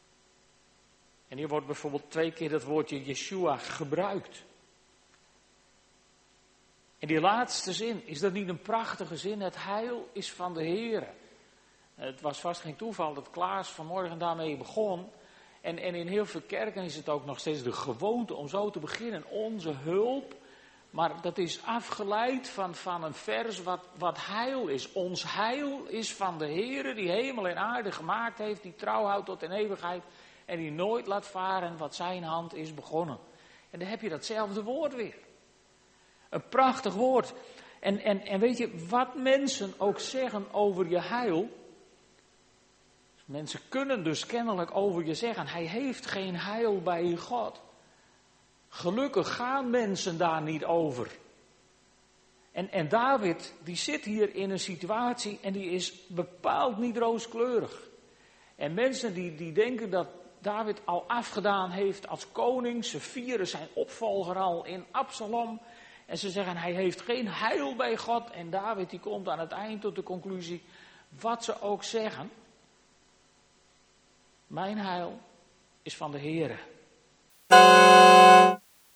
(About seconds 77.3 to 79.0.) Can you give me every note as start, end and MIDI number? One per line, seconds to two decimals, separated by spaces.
77.52 78.48 54
77.52 78.48 56
77.52 78.48 72
77.52 78.48 78